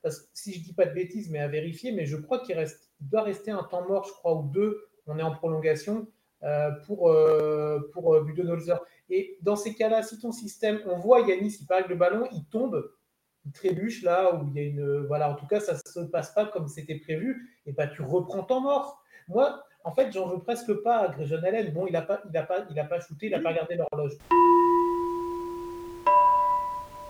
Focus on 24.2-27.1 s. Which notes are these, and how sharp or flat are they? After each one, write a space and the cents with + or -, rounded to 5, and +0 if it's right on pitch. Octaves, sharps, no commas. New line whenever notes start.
F4 -10 B5 +0
D5 +10 B5 +0